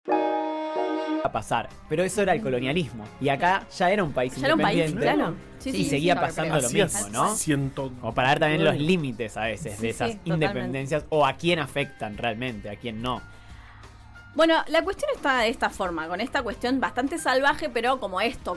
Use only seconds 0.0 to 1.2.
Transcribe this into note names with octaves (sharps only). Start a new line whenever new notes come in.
D#4 F#4 A#4 D5 F5 G#5
F#4 A#4 D5 F5 G#5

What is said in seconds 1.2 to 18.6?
a pasar. Pero eso era el colonialismo. Y acá ya era un país Ya era un país, independiente. claro. Sí, y sí, seguía sí, pasando lo mismo, ¿no? ciento- Como para ver también los límites a veces Sí, de sí, esas totalmente. independencias o a quién afectan realmente, a quién no. Bueno, la cuestión está de esta forma, con esta cuestión bastante salvaje, pero como esto,